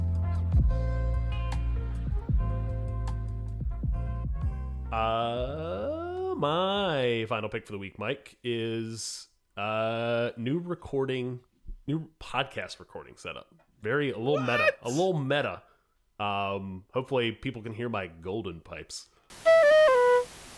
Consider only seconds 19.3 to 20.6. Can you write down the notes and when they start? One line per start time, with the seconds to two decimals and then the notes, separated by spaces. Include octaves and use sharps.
19.47 E5
19.63 D5
19.71 D#5
19.88 C5
19.95 B4